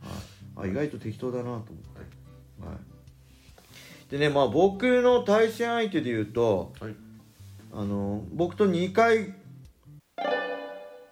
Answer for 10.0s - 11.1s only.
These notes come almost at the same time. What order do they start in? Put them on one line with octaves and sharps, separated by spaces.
F5 G5 D5 G#5 B4